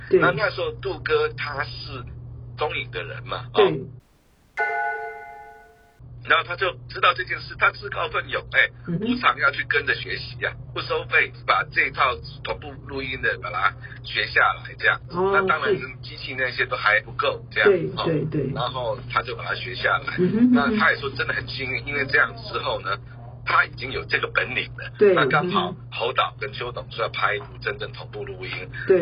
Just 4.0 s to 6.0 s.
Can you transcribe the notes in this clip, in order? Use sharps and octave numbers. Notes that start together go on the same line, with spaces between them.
A4 F5 G#5 F#6 A6 C7